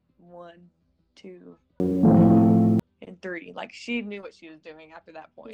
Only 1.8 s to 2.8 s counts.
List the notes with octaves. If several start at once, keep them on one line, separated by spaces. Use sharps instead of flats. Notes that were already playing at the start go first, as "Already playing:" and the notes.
Already playing: F#2
A2 F3 A3 C4